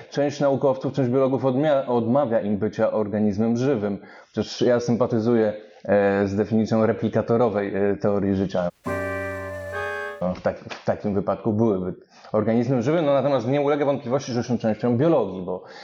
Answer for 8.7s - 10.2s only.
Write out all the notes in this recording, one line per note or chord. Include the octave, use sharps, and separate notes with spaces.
F#2 G4 D5 C6
A3 B3 G#4 G6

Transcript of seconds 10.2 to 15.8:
No, w, tak, w takim wypadku byłyby organizmem żywym, no natomiast nie ulega wątpliwości, że są częścią biologii, bo,